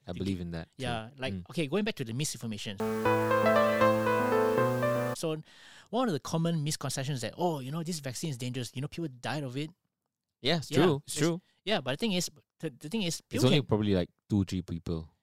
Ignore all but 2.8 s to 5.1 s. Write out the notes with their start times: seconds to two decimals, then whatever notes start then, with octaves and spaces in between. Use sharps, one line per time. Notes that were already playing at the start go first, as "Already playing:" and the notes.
Already playing: A2 A3
3.05 A2 B4
3.31 C5
3.43 A3 E5
3.56 D5
3.81 A2 C5
4.06 B4
4.20 B3
4.32 A4
4.57 B2 C5
4.83 D5
4.96 B3